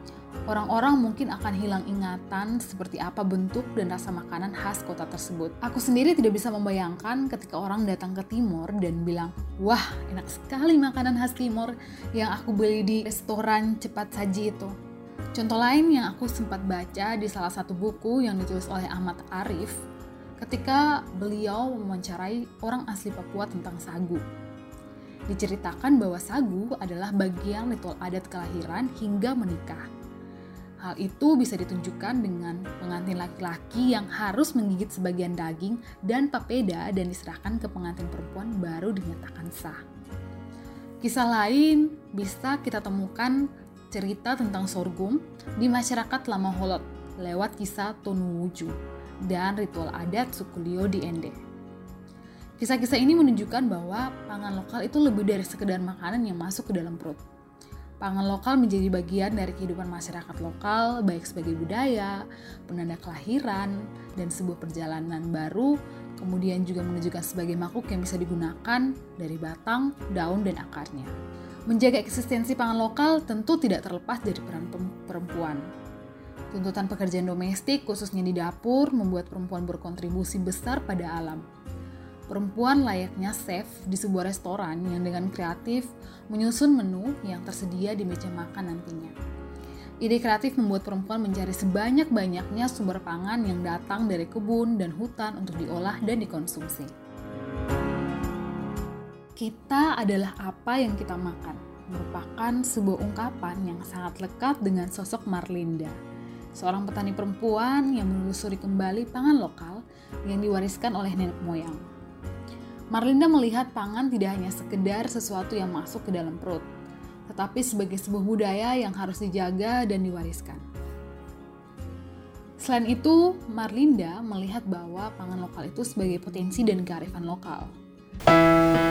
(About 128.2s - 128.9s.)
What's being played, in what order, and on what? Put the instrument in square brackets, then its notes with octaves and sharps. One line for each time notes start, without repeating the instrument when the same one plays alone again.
[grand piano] E3 E4
E3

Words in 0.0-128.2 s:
Orang-orang mungkin akan hilang ingatan seperti apa bentuk dan rasa makanan khas kota tersebut. Aku sendiri tidak bisa membayangkan ketika orang datang ke timur dan bilang, "Wah, enak sekali makanan khas timur yang aku beli di restoran cepat saji itu." Contoh lain yang aku sempat baca di salah satu buku yang ditulis oleh Ahmad Arif ketika beliau mewawancarai orang asli Papua tentang sagu. Diceritakan bahwa sagu adalah bagian ritual adat kelahiran hingga menikah. Hal itu bisa ditunjukkan dengan pengantin laki-laki yang harus menggigit sebagian daging dan papeda dan diserahkan ke pengantin perempuan baru dinyatakan sah. Kisah lain bisa kita temukan cerita tentang sorghum di masyarakat lama Holot lewat kisah Tonuwuju dan ritual adat suku Lio di Ende. Kisah-kisah ini menunjukkan bahwa pangan lokal itu lebih dari sekedar makanan yang masuk ke dalam perut Pangan lokal menjadi bagian dari kehidupan masyarakat lokal, baik sebagai budaya, penanda kelahiran, dan sebuah perjalanan baru, kemudian juga menunjukkan sebagai makhluk yang bisa digunakan dari batang, daun, dan akarnya. Menjaga eksistensi pangan lokal tentu tidak terlepas dari peran perempuan. Tuntutan pekerjaan domestik, khususnya di dapur, membuat perempuan berkontribusi besar pada alam Perempuan layaknya chef di sebuah restoran yang dengan kreatif menyusun menu yang tersedia di meja makan nantinya. Ide kreatif membuat perempuan mencari sebanyak-banyaknya sumber pangan yang datang dari kebun dan hutan untuk diolah dan dikonsumsi. Kita adalah apa yang kita makan, merupakan sebuah ungkapan yang sangat lekat dengan sosok Marlinda, seorang petani perempuan yang menelusuri kembali pangan lokal yang diwariskan oleh nenek moyang. Marlinda melihat pangan tidak hanya sekedar sesuatu yang masuk ke dalam perut, tetapi sebagai sebuah budaya yang harus dijaga dan diwariskan. Selain itu, Marlinda melihat bahwa pangan lokal itu sebagai potensi dan kearifan lokal.